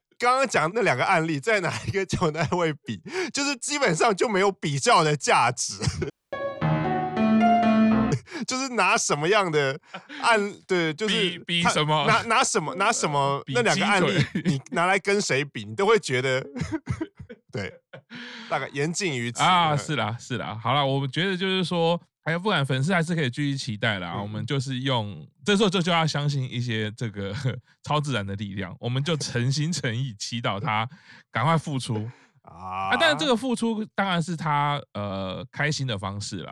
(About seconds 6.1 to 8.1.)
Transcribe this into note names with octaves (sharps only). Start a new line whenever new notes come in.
C#5
D#2
F#4
A3
F5
A3
C2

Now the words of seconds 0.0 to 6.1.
刚刚讲那两个案例，再拿一个桥本奈奈未比，就是基本上就没有比较的价值。